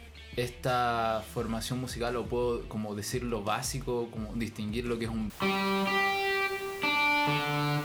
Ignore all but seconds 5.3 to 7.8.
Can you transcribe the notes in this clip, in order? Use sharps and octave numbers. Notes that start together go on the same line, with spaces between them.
G3
G4
D4
D3